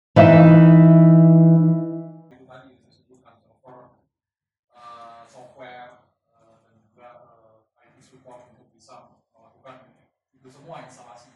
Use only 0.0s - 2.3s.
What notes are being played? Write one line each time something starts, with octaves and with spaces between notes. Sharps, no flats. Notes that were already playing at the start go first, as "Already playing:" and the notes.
E3 D#4 E5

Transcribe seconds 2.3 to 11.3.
itu tadi yang saya sebutkan server, uh, software, uh, dan juga uh, IT support untuk bisa melakukan itu semua instalasi